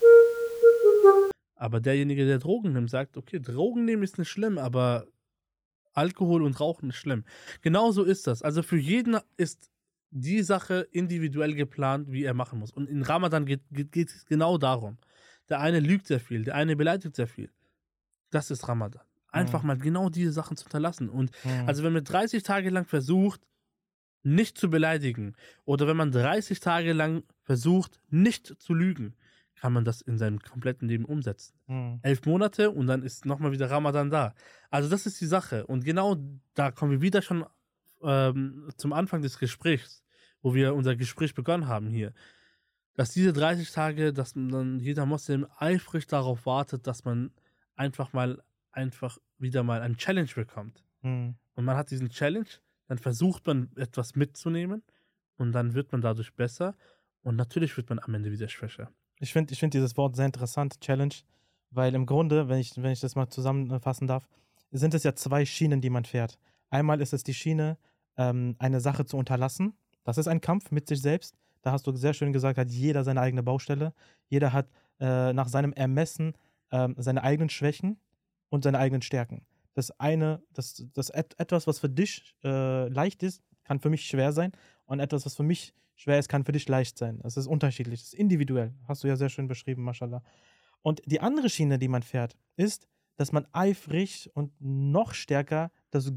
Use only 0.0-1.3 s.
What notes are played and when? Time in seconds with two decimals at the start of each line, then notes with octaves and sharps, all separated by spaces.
0.02 A#4
0.62 A#4
0.83 G#4
1.03 G4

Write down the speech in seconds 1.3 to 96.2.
Aber derjenige, der Drogen nimmt, sagt, okay, Drogen nehmen ist nicht schlimm, aber Alkohol und Rauchen ist schlimm. Genauso ist das. Also für jeden ist die Sache individuell geplant, wie er machen muss. Und in Ramadan geht, geht, geht es genau darum. Der eine lügt sehr viel, der eine beleidigt sehr viel. Das ist Ramadan. Einfach Mhm. mal genau diese Sachen zu unterlassen. Und Hm. also wenn man 30 Tage lang versucht, nicht zu beleidigen, oder wenn man 30 Tage lang versucht, nicht zu lügen, kann man das in seinem kompletten Leben umsetzen. Hm. Elf Monate und dann ist nochmal wieder Ramadan da. Also das ist die Sache. Und genau da kommen wir wieder schon ähm, zum Anfang des Gesprächs, wo wir unser Gespräch begonnen haben hier. Dass diese 30 Tage, dass man dann jeder Moslem eifrig darauf wartet, dass man einfach mal, einfach wieder mal ein Challenge bekommt Hm. und man hat diesen Challenge, dann versucht man etwas mitzunehmen und dann wird man dadurch besser und natürlich wird man am Ende wieder schwächer. Ich finde ich find dieses Wort sehr interessant, Challenge, weil im Grunde, wenn ich, wenn ich das mal zusammenfassen darf, sind es ja zwei Schienen, die man fährt. Einmal ist es die Schiene, ähm, eine Sache zu unterlassen. Das ist ein Kampf mit sich selbst. Da hast du sehr schön gesagt, hat jeder seine eigene Baustelle. Jeder hat äh, nach seinem Ermessen ähm, seine eigenen Schwächen und seine eigenen Stärken. Das eine, das, das et, etwas, was für dich äh, leicht ist, kann für mich schwer sein. Und etwas, was für mich schwer ist, kann für dich leicht sein. Das ist unterschiedlich, das ist individuell. Hast du ja sehr schön beschrieben, mashallah. Und die andere Schiene, die man fährt, ist, dass man eifrig und noch stärker das